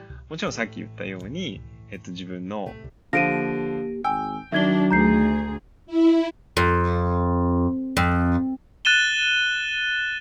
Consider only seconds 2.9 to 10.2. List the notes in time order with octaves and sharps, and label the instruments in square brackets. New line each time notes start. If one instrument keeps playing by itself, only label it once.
[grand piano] D3 F3 F5 [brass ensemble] A#3 G4 [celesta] A#6 D7 D#7
[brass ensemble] G#1 [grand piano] G5 [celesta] G#5 E6
[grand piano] D#3 [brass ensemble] F#3 [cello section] D4 [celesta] E5 G#6 G7
[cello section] D2 G#4 [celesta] A#5 G6 C7
[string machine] E4
[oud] F2
F2
[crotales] F#6 A6 D#7 E7 G7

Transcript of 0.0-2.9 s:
もちろんさっき言ったように、えっと、自分の、